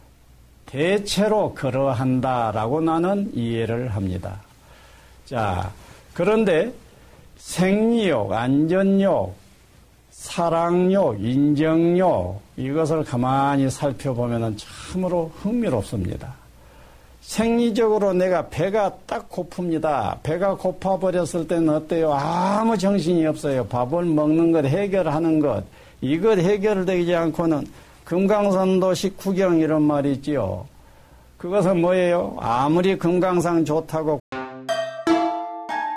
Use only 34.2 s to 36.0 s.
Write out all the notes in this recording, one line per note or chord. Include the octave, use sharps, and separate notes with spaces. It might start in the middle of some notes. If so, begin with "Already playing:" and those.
C3
D#5 E5 D6 G6
E4 A4 F5 D6
D#4 G#5 A5